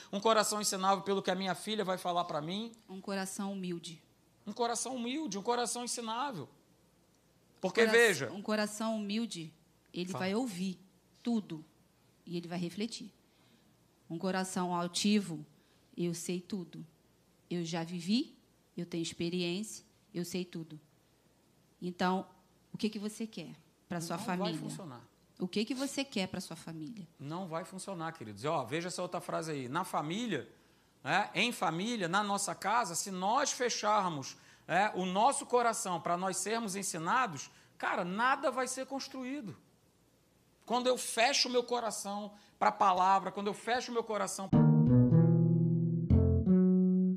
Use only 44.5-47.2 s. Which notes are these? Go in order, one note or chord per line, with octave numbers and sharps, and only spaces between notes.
D3 D#3 A#3
A#1 B2
B2 E3 F3
F2 C3 A3
F#3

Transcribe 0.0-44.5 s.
um coração ensinável pelo que a minha filha vai falar para mim. Um coração humilde. Um coração humilde, um coração ensinável. Porque um veja. Um coração humilde ele Fala. vai ouvir tudo e ele vai refletir. Um coração altivo, eu sei tudo. Eu já vivi, eu tenho experiência, eu sei tudo. Então, o que que você quer para sua Não família? Não vai funcionar. O que que você quer para sua família? Não vai funcionar, queridos. Ó, veja essa outra frase aí. Na família, é, em família, na nossa casa, se nós fecharmos é, o nosso coração para nós sermos ensinados, cara, nada vai ser construído. Quando eu fecho o meu coração para a palavra, quando eu fecho o meu coração